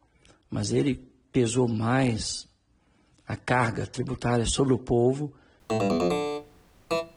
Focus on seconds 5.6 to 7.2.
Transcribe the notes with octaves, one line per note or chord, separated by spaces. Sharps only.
A2
G2
E2
F2
D3
E3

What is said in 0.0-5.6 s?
mas ele pesou mais a carga tributária sobre o povo.